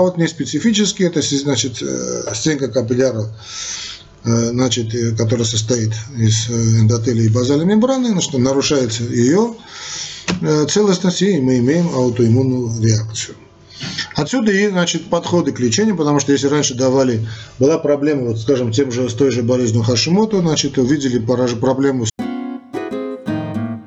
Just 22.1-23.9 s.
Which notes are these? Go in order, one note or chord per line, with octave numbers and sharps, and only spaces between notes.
B3 C#4 D#4 F4
D4 E4 F#4 G#4 A4 B4
C4 G#4
F2 A2 D#3 D#4
A2 A#3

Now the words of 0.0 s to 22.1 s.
А вот не специфический, это значит, э, стенка капилляра, э, значит, э, которая состоит из эндотелия и базальной мембраны, значит, нарушается ее целостность, и мы имеем аутоиммунную реакцию. Отсюда и значит, подходы к лечению, потому что если раньше давали, была проблема, вот, скажем, тем же, с той же болезнью Хашимото, значит, увидели проблему с